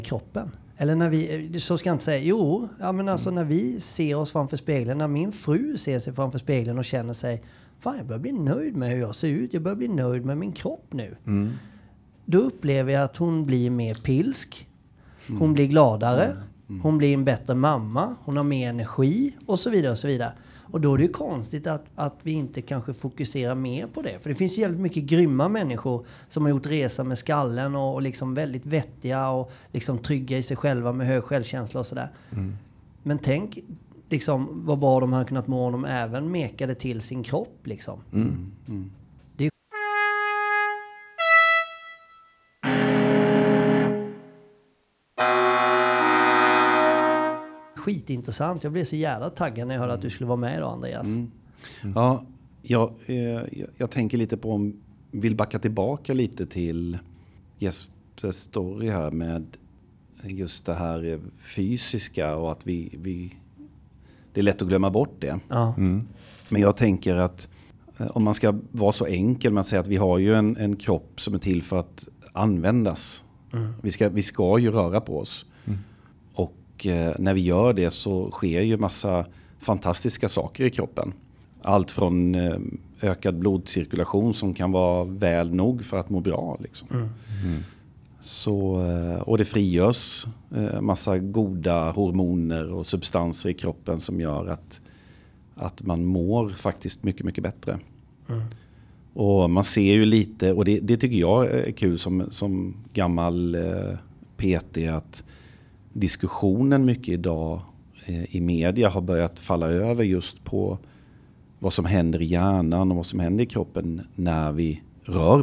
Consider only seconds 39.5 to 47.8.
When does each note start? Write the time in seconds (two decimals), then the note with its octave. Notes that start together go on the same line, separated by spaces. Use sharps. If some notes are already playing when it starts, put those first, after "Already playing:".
39.74 G#4
41.18 E5
42.65 E2 C3 G#3
45.19 B2 C4 F#4 D#5
46.00 D#4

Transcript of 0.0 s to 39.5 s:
kroppen. Eller när vi, så ska jag inte säga, jo, ja men alltså när vi ser oss framför spegeln, när min fru ser sig framför spegeln och känner sig, fan jag börjar bli nöjd med hur jag ser ut, jag börjar bli nöjd med min kropp nu. Då upplever jag att hon blir mer pilsk. Hon blir gladare. Hon blir en bättre mamma. Hon har mer energi och så vidare och så vidare. Och då är det ju konstigt att, att vi inte kanske fokuserar mer på det. För det finns jävligt mycket grymma människor som har gjort resa med skallen och, och liksom väldigt vettiga och liksom trygga i sig själva med hög självkänsla och sådär. Men tänk liksom vad bra de hade kunnat må om de även mekade till sin kropp liksom. Det är